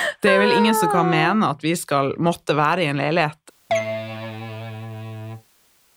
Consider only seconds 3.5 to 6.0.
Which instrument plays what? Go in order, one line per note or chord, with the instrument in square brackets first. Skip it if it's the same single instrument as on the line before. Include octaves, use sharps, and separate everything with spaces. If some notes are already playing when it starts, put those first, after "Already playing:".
[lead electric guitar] A2 [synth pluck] E5 C7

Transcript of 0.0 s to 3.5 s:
det er vel ingen som kan mene at vi skal måtte være i en leilighet